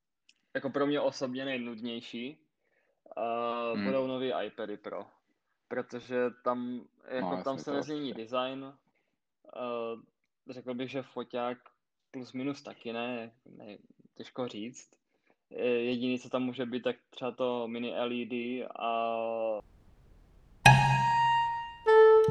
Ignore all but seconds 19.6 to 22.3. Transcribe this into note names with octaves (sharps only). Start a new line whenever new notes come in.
G#5 A#5
A4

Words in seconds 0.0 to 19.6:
jako pro mě osobně nejnudnější uh, Hmm. budou nový iPady Pro. Protože tam, jako No, tam se nezmění design. Uh, řekl bych, že foťák plus minus taky ne, ne těžko říct. Eh, Jediný, co tam může být, tak třeba to mini LED a